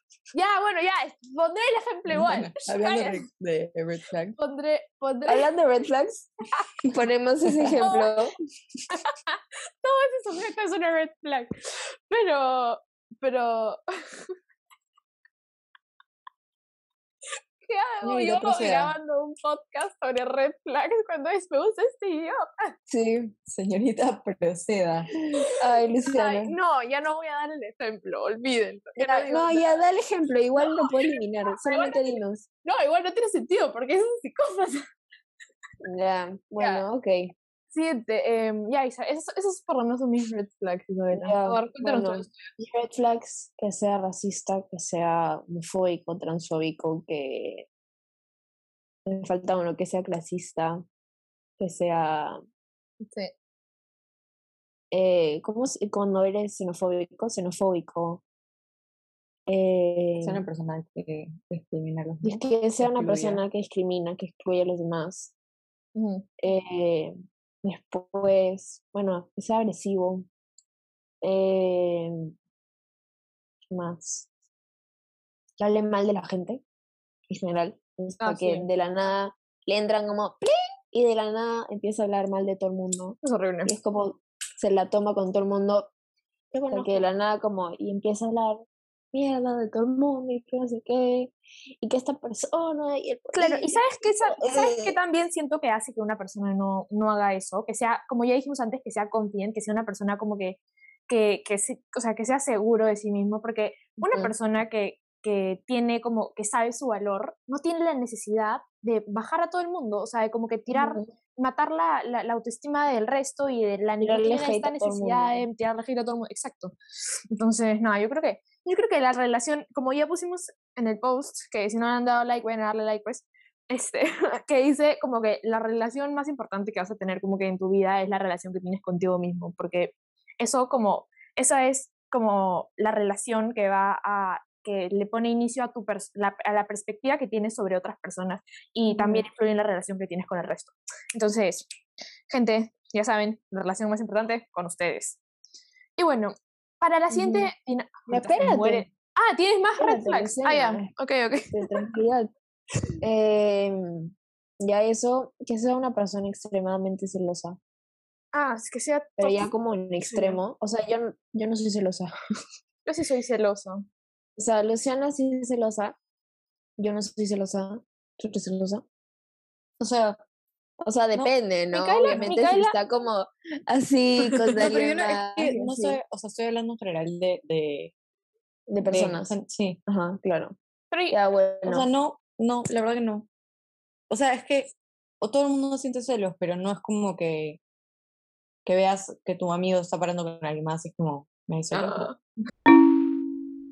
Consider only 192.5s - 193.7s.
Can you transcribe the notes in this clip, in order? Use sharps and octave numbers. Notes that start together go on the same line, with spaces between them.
C#4 E4